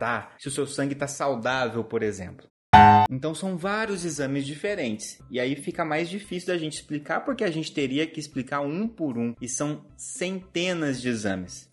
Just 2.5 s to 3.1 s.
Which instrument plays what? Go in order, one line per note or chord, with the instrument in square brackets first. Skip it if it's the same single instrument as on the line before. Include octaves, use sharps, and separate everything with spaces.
[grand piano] G#2 F#5 A5